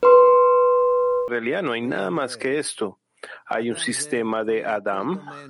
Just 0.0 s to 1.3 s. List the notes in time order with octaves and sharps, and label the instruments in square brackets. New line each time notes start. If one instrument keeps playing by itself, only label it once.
[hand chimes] B4 C6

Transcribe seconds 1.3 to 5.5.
realidad, no hay nada más que esto. Hay un sistema de Adam